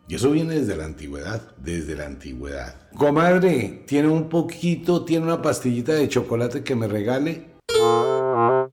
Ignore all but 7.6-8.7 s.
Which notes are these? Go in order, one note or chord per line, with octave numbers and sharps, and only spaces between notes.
A#4
A#2 A4
C3
A#2
C3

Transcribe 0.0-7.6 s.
Y eso viene desde la antigüedad, desde la antigüedad. Comadre, tiene un poquito, tiene una pastillita de chocolate que me regale.